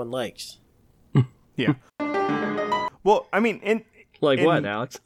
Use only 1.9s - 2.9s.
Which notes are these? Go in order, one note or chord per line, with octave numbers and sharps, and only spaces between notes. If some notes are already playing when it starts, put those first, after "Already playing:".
D4
G4
D3
G#3
D#5
B5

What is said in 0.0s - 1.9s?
one likes. Yeah.